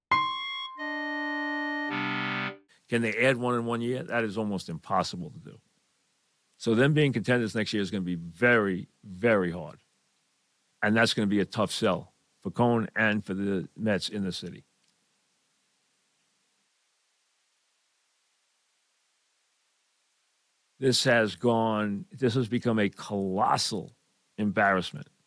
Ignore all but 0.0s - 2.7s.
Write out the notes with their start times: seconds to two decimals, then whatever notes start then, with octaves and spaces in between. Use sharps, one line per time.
0.11 C6 C#6 C7
0.78 D4 D#5
1.90 C3 G3 B3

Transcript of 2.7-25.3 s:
Can they add one in one year? That is almost impossible to do. So them being contenders next year is going to be very, very hard. And that's going to be a tough sell for Cohen and for the Mets in the city. This has gone, this has become a colossal embarrassment